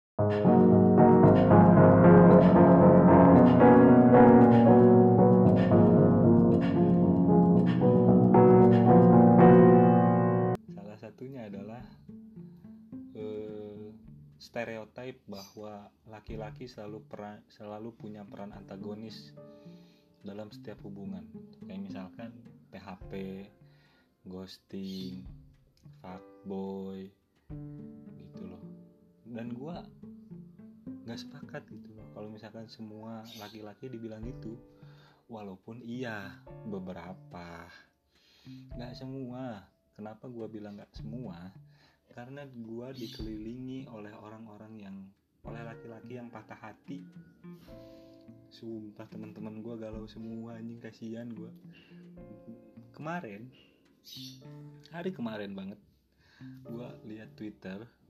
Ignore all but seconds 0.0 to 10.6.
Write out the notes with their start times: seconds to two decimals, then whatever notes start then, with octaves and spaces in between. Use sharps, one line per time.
0.19 G#2
0.45 F#3 A#3 D#4 F#4
0.72 G#2
0.98 F#3 A#3 D#4 F#4
1.23 G#1
1.50 G#2 F3 G#3
1.77 G#1
2.03 G#2 F3 G#3
2.29 F#1
2.55 F#2 F3
2.81 F#1
3.08 F#2 F3
3.34 B2
3.60 A#3 C#4 F#4 B4
3.87 B2
4.12 A#3 C#4 F#4 B4
4.39 A#2
4.65 F#3 B3 F#4 C#5
4.92 A#2
5.18 F#3 B3 F#4 C#5
5.45 G#1
5.71 G#2 F3 A#3 F4
5.97 G#1
6.23 G#2 F3 A#3 F4
6.49 F#2
6.76 F3 G#3
7.02 F#2
7.28 F3 G#3
7.55 B1
7.81 A#2 F#3 B3
8.08 B1
8.33 A#2 F#3 B3
8.60 A#2
8.86 F3 B3 F#4
9.12 A#2
9.38 F3 B3 F#4